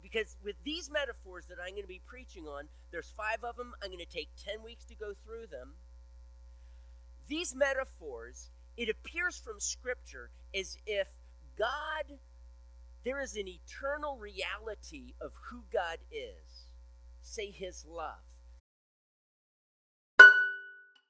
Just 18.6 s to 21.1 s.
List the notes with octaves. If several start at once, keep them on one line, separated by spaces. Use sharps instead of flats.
F#6